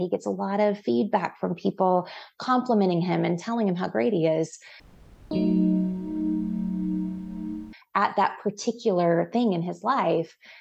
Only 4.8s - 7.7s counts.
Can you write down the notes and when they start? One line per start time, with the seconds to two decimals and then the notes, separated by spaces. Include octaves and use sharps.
5.31 F#3 A3 D#4